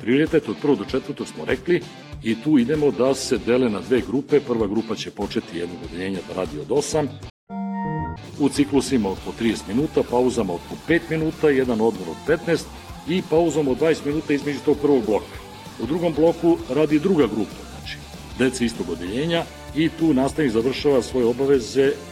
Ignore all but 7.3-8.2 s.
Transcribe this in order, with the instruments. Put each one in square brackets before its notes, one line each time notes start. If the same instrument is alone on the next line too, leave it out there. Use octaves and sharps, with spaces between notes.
[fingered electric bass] G3 [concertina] A#4 F5
[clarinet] A#5
[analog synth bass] D#3
[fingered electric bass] F#1 [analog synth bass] E2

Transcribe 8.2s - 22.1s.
u ciklusima od po 30 minuta, pauzama od po 5 minuta, jedan odmor od 15 i pauzom od 20 minuta između tog prvog bloka. U drugom bloku radi druga grupa, znači dece istog odeljenja i tu nastavnik završava svoje obaveze